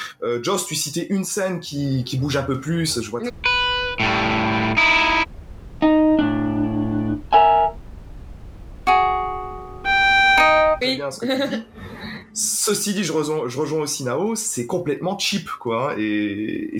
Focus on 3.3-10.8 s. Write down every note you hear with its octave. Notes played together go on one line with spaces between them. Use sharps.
B4
A2 G3
D#4 E4
D#4
A2 D4
A#4 E5 G#5
F#4 G#4
G5
D#4 D#5